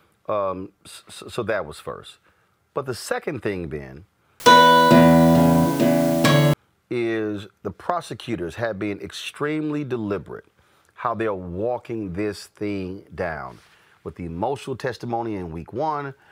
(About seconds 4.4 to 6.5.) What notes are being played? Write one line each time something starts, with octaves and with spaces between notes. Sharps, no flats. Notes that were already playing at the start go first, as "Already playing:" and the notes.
E2 B4
E2
C#3
E2
D3 C#5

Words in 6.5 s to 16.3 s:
is the prosecutors have been extremely deliberate how they're walking this thing down with the emotional testimony in week one,